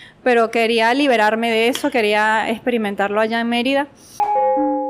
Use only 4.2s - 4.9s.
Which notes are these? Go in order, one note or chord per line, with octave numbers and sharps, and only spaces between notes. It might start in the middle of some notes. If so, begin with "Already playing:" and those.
Already playing: G#4 G#5
C5
D4